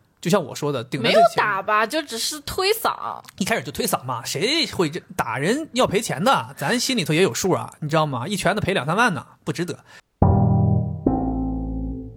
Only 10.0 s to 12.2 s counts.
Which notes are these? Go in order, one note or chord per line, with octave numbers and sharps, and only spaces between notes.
F#2 A#2 D#3 G3
A1 C4